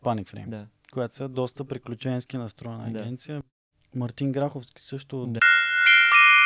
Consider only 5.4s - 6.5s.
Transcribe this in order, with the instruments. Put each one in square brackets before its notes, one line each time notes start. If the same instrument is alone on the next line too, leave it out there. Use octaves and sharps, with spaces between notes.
[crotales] F6 F#6 A#6 C7 E7
C7 D7 G7
D6 A#6 D#7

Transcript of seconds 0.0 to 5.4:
Panic Frame. Да. Която са доста приключенски настроена агенция. Да. Мартин Граховски също да.